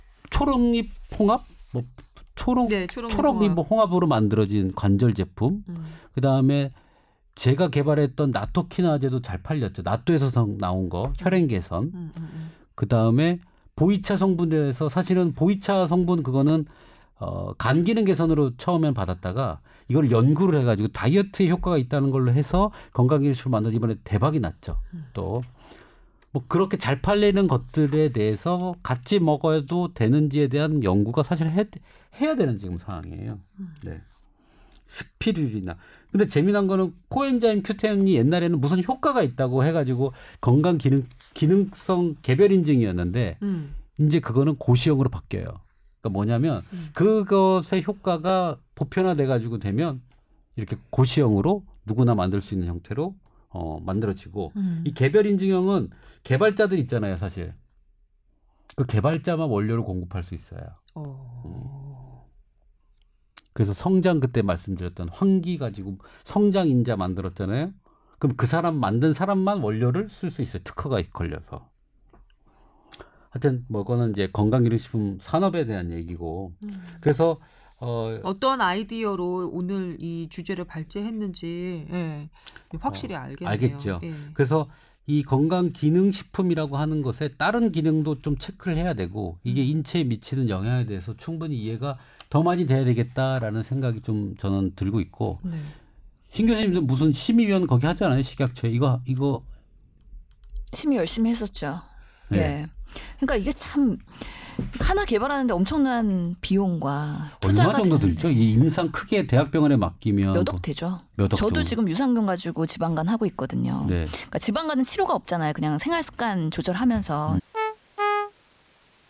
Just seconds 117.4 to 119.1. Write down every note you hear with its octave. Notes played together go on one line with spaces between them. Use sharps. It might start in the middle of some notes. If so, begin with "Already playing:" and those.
A4
G#4